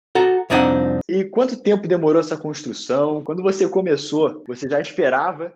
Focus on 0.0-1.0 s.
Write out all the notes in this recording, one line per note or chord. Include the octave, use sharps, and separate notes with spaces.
F#4 A4 A#5
C2 F2 C4 D4 D#4 F#5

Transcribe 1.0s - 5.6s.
E quanto tempo demorou essa construção? Quando você começou, você já esperava